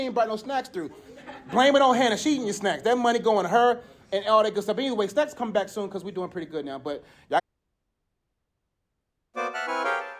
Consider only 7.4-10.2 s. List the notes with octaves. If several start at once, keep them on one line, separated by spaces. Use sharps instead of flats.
A#3 B3 F#4 C5 D5 D6
E5 F#5 A5 F6 F#6
C4 E4 B4 G#5 C#6 F6
G4 G#4 A#4 C#5 F5 G5
A5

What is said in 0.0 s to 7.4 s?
ain't brought no snacks through. Blame it on Hannah. She eating your snacks. That money going to her and all that good stuff. But anyway, snacks come back soon because we're doing pretty good now. But y'all